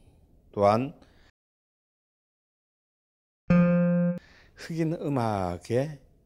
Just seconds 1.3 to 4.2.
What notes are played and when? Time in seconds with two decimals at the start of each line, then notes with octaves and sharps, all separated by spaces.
3.50 F3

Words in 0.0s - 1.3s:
또한